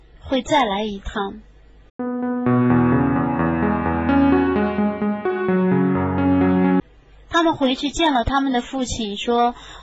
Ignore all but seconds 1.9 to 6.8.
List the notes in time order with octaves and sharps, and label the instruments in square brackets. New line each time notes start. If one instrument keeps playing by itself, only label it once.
[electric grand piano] B3
B3
B2
E2
C#3
E2
E2
G#3
E2
C#4
F#4
G#3
G#3
G#3
F#4
F#3
C#3
F#2
C#4
F#3
C#4